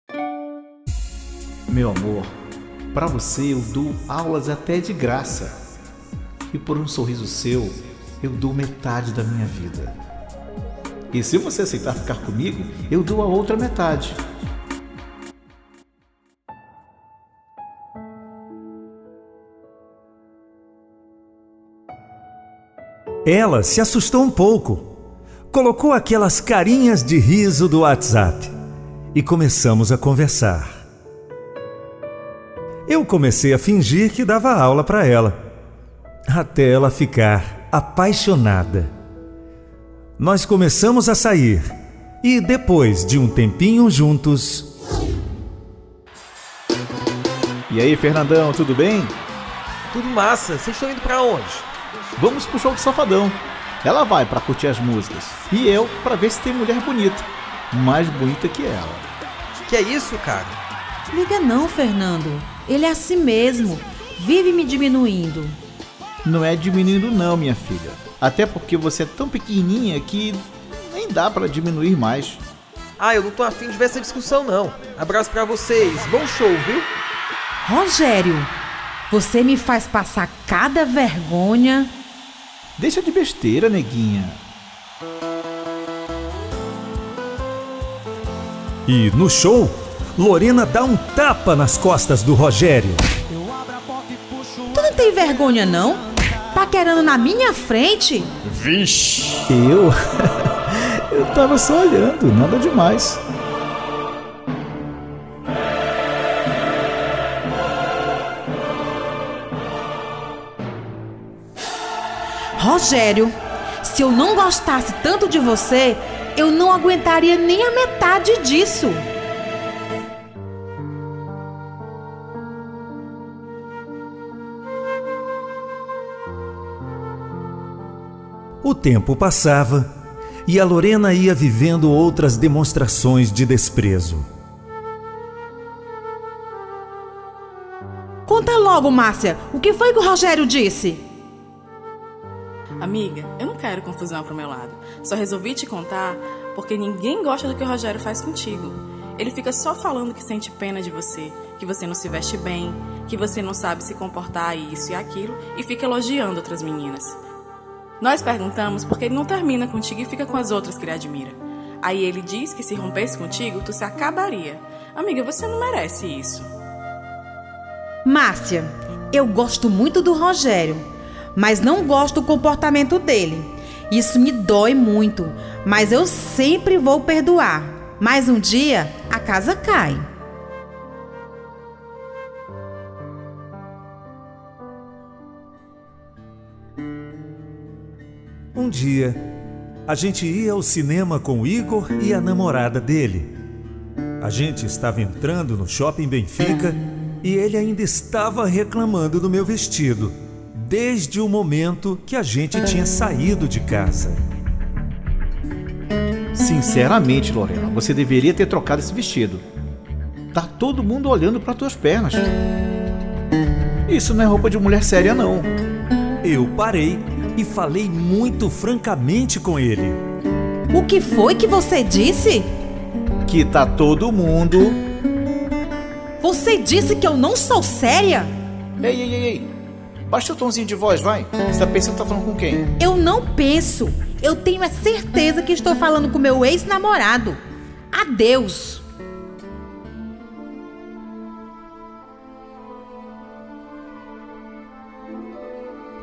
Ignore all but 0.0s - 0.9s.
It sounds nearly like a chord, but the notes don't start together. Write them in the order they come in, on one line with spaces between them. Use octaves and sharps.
D5 D4 F#5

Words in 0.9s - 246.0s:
Meu amor, pra você eu dou aulas até de graça. E por um sorriso seu, eu dou metade da minha vida. E se você aceitar ficar comigo, eu dou a outra metade. Ela se assustou um pouco. Colocou aquelas carinhas de riso do WhatsApp e começamos a conversar. Eu comecei a fingir que dava aula para ela, até ela ficar apaixonada. Nós começamos a sair e depois de um tempinho juntos, E aí, Fernandão, tudo bem? Tudo massa. Vocês estão indo pra onde? Vamos pro show do Safadão. Ela vai pra curtir as músicas e eu pra ver se tem mulher bonita, mais bonita que ela. Que é isso, cara? Liga não, Fernando. Ele é assim mesmo. Vive me diminuindo. Não é diminuindo não, minha filha. Até porque você é tão pequenininha que nem dá pra diminuir mais. Ah, eu não tô afim de ver essa discussão, não. Abraço pra vocês. Bom show, viu? Rogério, você me faz passar cada vergonha. Deixa de besteira, neguinha. e no show, Lorena dá um tapa nas costas do Rogério. Tu não tem vergonha, não? Paquerando na minha frente? Eu? eu tava só olhando, nada demais. Rogério, se eu não gostasse tanto de você, eu não aguentaria nem a metade disso. O tempo passava e a Lorena ia vivendo outras demonstrações de desprezo. Conta logo, Márcia, o que foi que o Rogério disse? Amiga, eu não quero confusão pro meu lado. Só resolvi te contar porque ninguém gosta do que o Rogério faz contigo. Ele fica só falando que sente pena de você, que você não se veste bem, que você não sabe se comportar isso e aquilo, e fica elogiando outras meninas. Nós perguntamos porque ele não termina contigo e fica com as outras que ele admira. Aí ele diz que se rompesse contigo, tu se acabaria. Amiga, você não merece isso. Márcia, eu gosto muito do Rogério, mas não gosto do comportamento dele. Isso me dói muito, mas eu sempre vou perdoar. Mas um dia a casa cai. Um dia, a gente ia ao cinema com o Igor e a namorada dele. A gente estava entrando no shopping Benfica e ele ainda estava reclamando do meu vestido, desde o momento que a gente tinha saído de casa. Sinceramente, Lorena, você deveria ter trocado esse vestido. Tá todo mundo olhando para tuas pernas. Isso não é roupa de mulher séria, não. Eu parei e falei muito francamente com ele. O que foi que você disse? Que tá todo mundo. Você disse que eu não sou séria? Ei, ei, ei, ei. Baixa o tomzinho de voz, vai. Você tá pensando que tá falando com quem? Eu não penso. Eu tenho a certeza que estou falando com meu ex-namorado. Adeus.